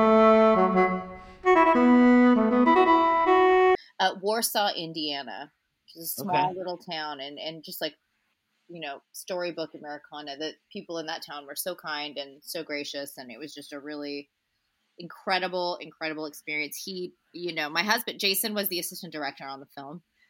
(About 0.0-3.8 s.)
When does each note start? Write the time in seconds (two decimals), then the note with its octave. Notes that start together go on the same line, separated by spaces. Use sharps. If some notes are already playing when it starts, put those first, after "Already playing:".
Already playing: A3
0.56 F#3
0.75 F#3
1.46 F#4
1.56 E4
1.66 E4
1.75 B3
2.36 A3
2.51 B3
2.66 E4
2.75 F#4
2.86 E4
3.27 F#4